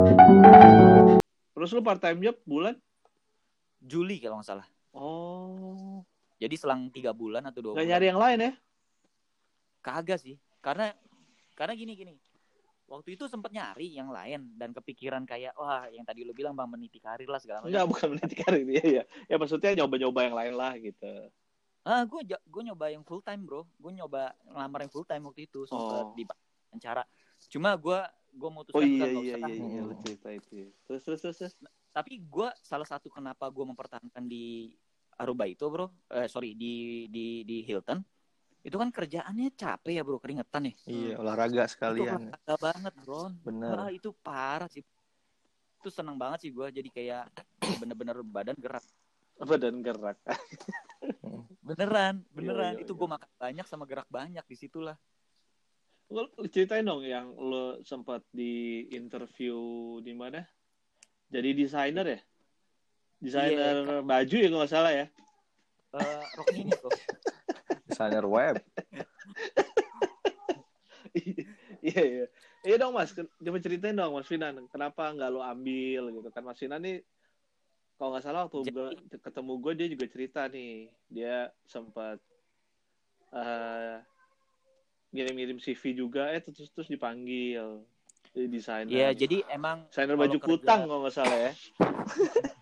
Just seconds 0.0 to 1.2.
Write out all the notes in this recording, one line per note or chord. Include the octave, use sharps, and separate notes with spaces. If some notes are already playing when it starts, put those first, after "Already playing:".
Already playing: F#2
F#2
F#5
G3
A3 G5
F#5
A1 G5
F#3
A3